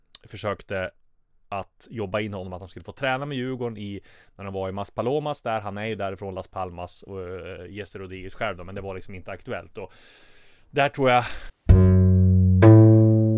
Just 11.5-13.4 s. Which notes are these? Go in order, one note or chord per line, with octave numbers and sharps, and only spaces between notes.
F#2
A2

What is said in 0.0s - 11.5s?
försökte att jobba in honom, att han skulle få träna med Djurgården i när han var i Mas Palomas där. Han är ju därifrån Las Palmas och uh, Jesse Rodriguez själv då, men det var liksom inte aktuellt. Och där tror jag